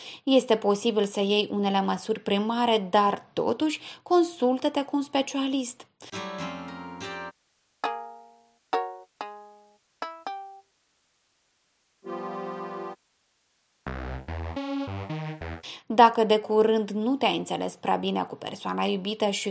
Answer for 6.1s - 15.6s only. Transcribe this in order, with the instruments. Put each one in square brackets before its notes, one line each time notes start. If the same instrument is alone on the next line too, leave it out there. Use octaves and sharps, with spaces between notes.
[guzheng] F#3 G3 A3 E4 G4
F2 C4 C#4 F4
A#4
C4 G4 A#4 D5 G5
[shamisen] A#3 G#4
F#4 A#4 C#5
G#3
E4
G4
[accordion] F3 G3 B3 F4 G4
[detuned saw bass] C2
E2
C#4
G2
D#3
E2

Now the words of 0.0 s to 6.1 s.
Este posibil să iei unele măsuri primare, dar totuși consultă-te cu un specialist.